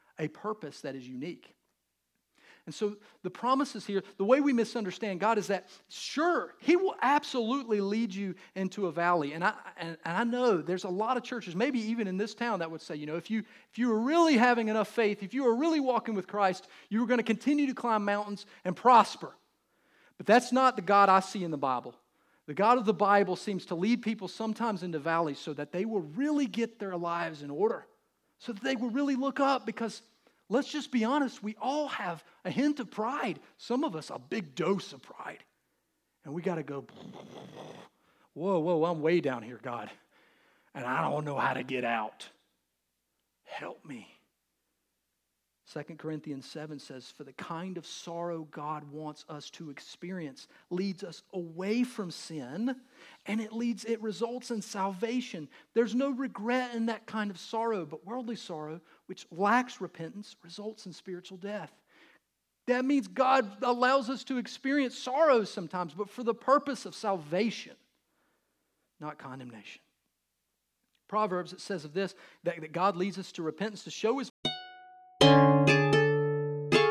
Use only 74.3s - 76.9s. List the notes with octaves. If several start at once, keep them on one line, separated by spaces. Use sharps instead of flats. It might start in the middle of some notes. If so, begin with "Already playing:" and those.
F#5
D3 C#4 C6
G#4 A5 D6
A4
G#4 A4 F5 C#6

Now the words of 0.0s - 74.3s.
a purpose that is unique. And so the promises here, the way we misunderstand God is that, sure, He will absolutely lead you into a valley. And I, and, and, I know there's a lot of churches, maybe even in this town, that would say, you know, if you, if you are really having enough faith, if you are really walking with Christ, you are going to continue to climb mountains and prosper. But that's not the God I see in the Bible. The God of the Bible seems to lead people sometimes into valleys so that they will really get their lives in order, so that they will really look up because let's just be honest, we all have a hint of pride. Some of us, a big dose of pride. And we got to go, whoa, whoa, I'm way down here, God. And I don't know how to get out. Help me. 2 Corinthians 7 says, For the kind of sorrow God wants us to experience leads us away from sin and it leads it results in salvation. There's no regret in that kind of sorrow, but worldly sorrow, which lacks repentance, results in spiritual death. That means God allows us to experience sorrow sometimes, but for the purpose of salvation, not condemnation. Proverbs, it says of this that, that God leads us to repentance to show his